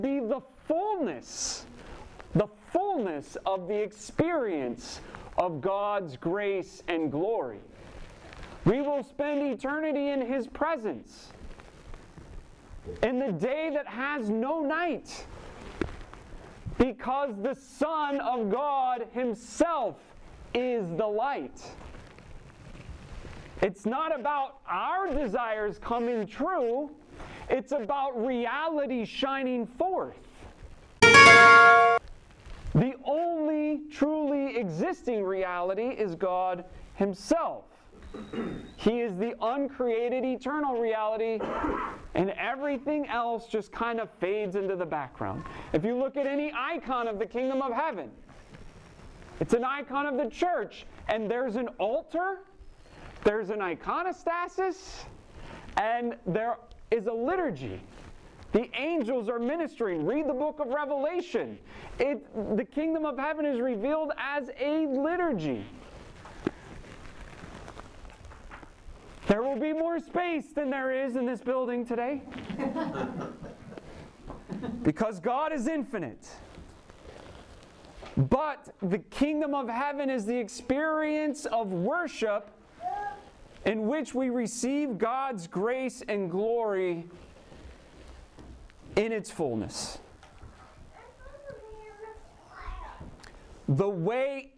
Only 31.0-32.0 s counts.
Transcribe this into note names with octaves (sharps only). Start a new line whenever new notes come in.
A#4
C#5
F5